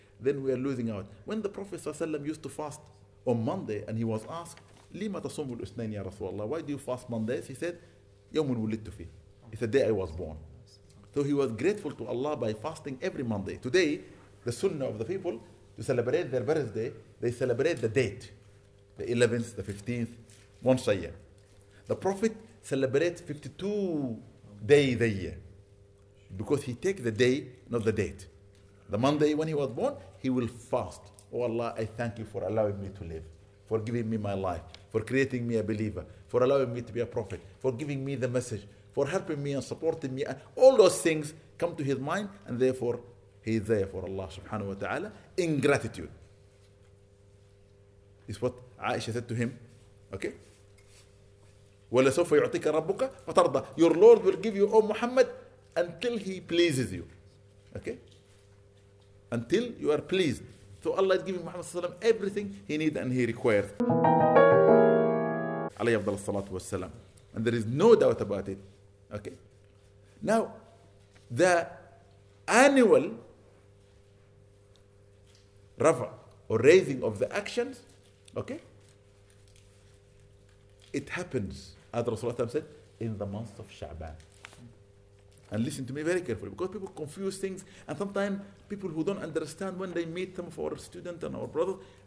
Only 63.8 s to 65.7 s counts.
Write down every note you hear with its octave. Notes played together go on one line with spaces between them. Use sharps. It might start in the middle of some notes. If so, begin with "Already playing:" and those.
Already playing: A#3 B3
E3
E3 G5 A#5
E3 D#5 G5
E3 A#4 C#5
E3 G4 A#4
A#3 E4 G#4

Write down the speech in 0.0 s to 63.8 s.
then we are losing out. When the Prophet ﷺ used to fast on Monday and he was asked, لما تصوم الاثنين يا رسول الله? Why do you fast Mondays? He said, يوم ولدت فيه. It's the day I was born. So he was grateful to Allah by fasting every Monday. Today, the sunnah of the people to celebrate their birthday, they celebrate the date, the 11th, the 15th, once a year. The Prophet celebrates 52 days a year because he takes the day, not the date. The Monday when he was born, he will fast. Oh Allah, I thank you for allowing me to live, for giving me my life, for creating me a believer, for allowing me to be a prophet, for giving me the message, for helping me and supporting me. All those things come to his mind, and therefore he is there for Allah subhanahu wa ta'ala in gratitude. Is what Aisha said to him. Okay? وَلَسَوْفَ يُعْطِكَ رَبُّكَ فَتَرْضَى Your Lord will give you, O Muhammad, until He pleases you. Okay? Until you are pleased. So Allah is giving Muhammad sallam everything he needs and he requires.